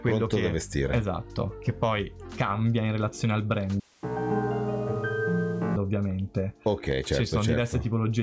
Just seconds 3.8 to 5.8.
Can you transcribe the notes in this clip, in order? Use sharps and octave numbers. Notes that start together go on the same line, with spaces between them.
B1
G5
G#3
F5
D#5
A2
G6
F3
A1